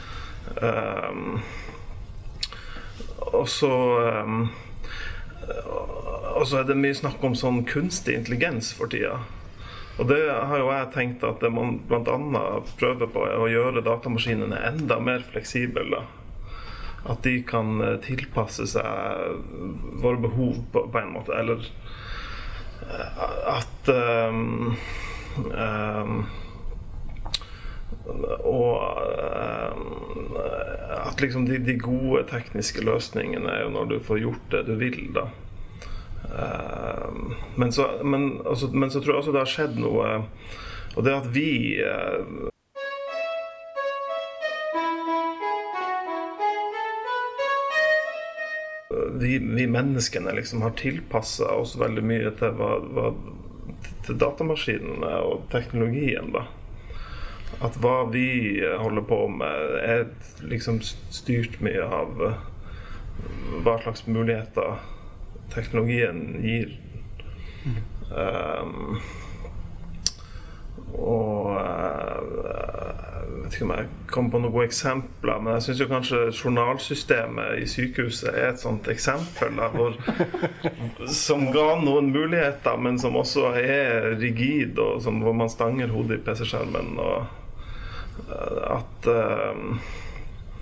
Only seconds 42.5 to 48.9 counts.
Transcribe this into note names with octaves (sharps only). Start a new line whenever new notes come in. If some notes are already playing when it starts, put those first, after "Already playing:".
C#5
E5
C#5
E5
D#5
E4
E4
G#4
F#4
E4
G#4
A4
B4
C#5
D#5
E5
D#5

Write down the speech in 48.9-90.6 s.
vi, vi menneskene liksom har tilpassa oss veldig mye til, hva, hva, til datamaskinene og teknologien. da At hva vi holder på med, er liksom styrt mye av hva slags muligheter teknologien gir. Um, og eh, jeg vet ikke om jeg kom på noen gode eksempler, men jeg syns kanskje journalsystemet i sykehuset er et sånt eksempel da, hvor, som ga noen muligheter, men som også er rigid, og som, hvor man stanger hodet i PC-skjermen. og eh, at um,